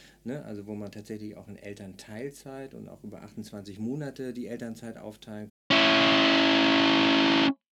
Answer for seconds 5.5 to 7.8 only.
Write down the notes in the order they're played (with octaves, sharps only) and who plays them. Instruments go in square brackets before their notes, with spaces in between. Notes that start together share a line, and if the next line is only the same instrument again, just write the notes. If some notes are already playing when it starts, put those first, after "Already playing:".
[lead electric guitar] C#4 E4